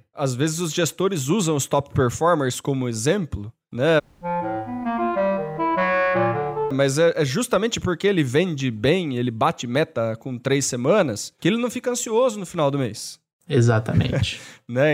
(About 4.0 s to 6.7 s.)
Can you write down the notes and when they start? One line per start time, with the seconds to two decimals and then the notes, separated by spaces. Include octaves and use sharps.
4.24 F3
4.42 A2
4.67 B3
4.85 A#3
4.98 F4
5.16 G3
5.38 D#3
5.58 E4
5.77 F#3
6.15 A#2
6.33 D3
6.56 A4